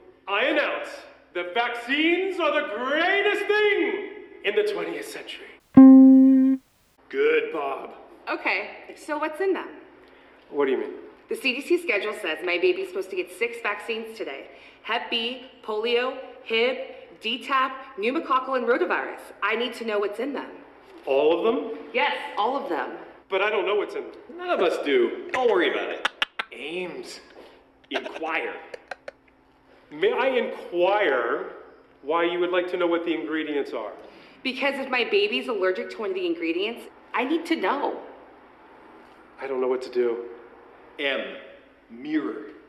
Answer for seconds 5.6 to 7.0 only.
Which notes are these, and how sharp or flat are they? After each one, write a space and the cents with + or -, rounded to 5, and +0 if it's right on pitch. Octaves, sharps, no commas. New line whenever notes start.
C4 +20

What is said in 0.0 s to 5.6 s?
I announce that vaccines are the greatest thing in the 20th century.